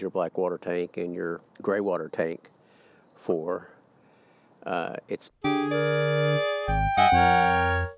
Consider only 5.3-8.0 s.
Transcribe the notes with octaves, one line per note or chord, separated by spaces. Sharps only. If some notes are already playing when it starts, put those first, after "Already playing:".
D3 G4 G#4
A#4 D5
G#1 G5
G2 D#5 E5 F#5 G#5
F2 A#4 C#5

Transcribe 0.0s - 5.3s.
your black water tank and your gray water tank for. Uh, it's